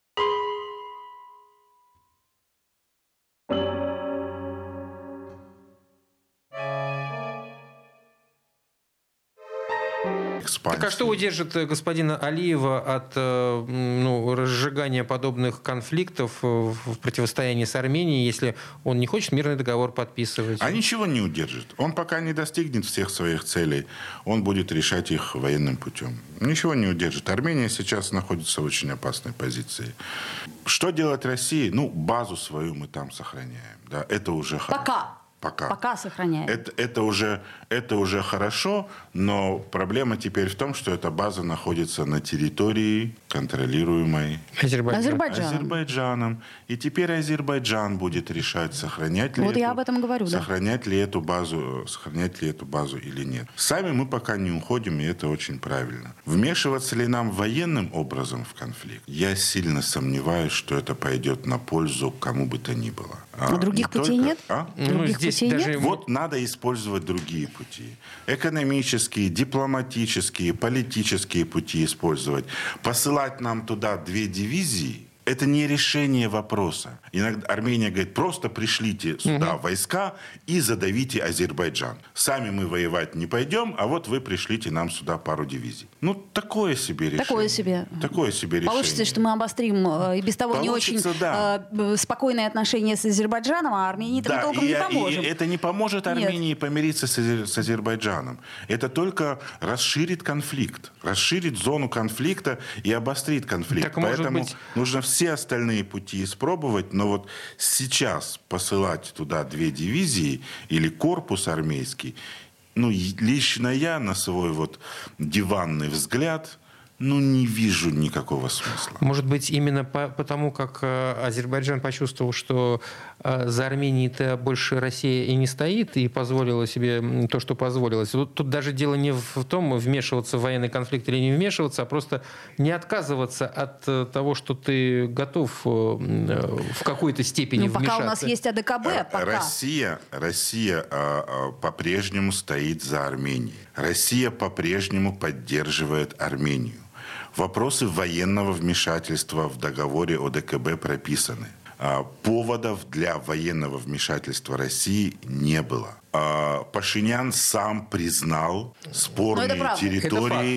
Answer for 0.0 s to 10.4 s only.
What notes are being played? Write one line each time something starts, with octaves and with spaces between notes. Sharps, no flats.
G#4 B5 C6
F#2 G3 C#4 D5 E6 F#7
C#3 C#5 D5 E5 G#5
A3 A#3
A4 C5 D#5
A5 A#5 A#6
F#3 C#4 D4 E4 G4